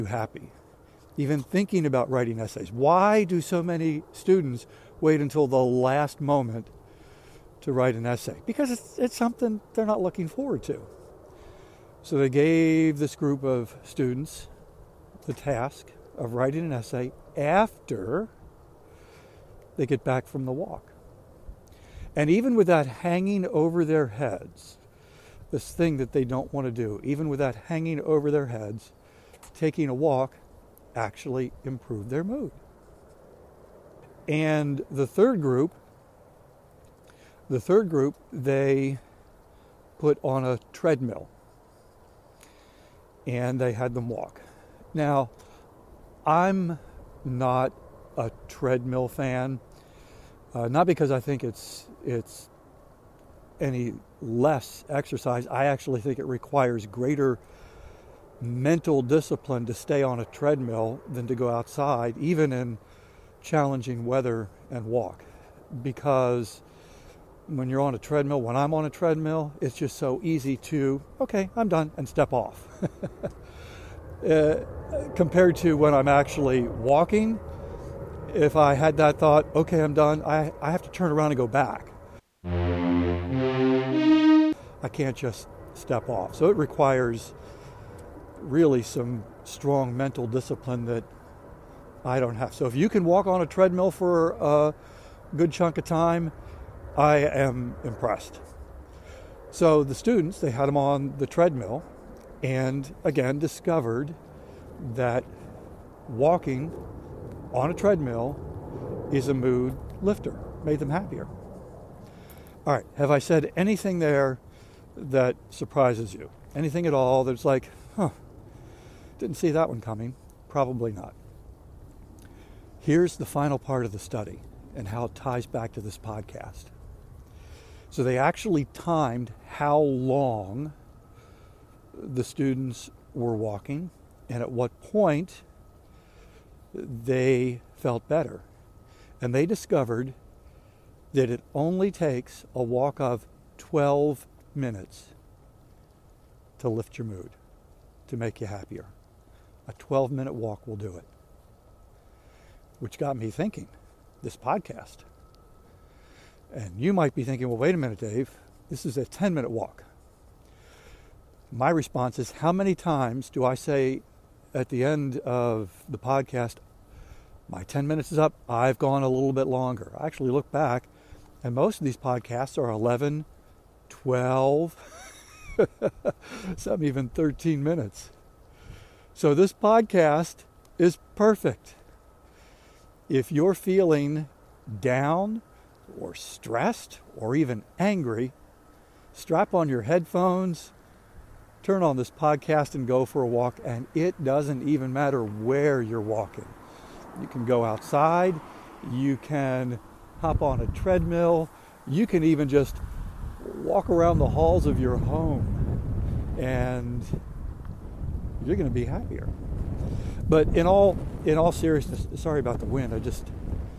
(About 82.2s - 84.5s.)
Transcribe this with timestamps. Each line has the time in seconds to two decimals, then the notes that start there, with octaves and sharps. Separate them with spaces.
82.43 F2
83.28 C3
83.90 D#4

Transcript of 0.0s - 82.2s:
you happy. Even thinking about writing essays. Why do so many students wait until the last moment to write an essay because it's, it's something they're not looking forward to. So they gave this group of students the task of writing an essay after they get back from the walk. And even with that hanging over their heads, this thing that they don't want to do, even with that hanging over their heads, taking a walk actually improved their mood. And the third group, the third group, they put on a treadmill and they had them walk. Now, I'm not a treadmill fan, uh, not because I think it's it's any less exercise. I actually think it requires greater mental discipline to stay on a treadmill than to go outside, even in challenging weather and walk because when you're on a treadmill, when I'm on a treadmill, it's just so easy to, okay, I'm done, and step off. uh, compared to when I'm actually walking, if I had that thought, okay, I'm done, I, I have to turn around and go back.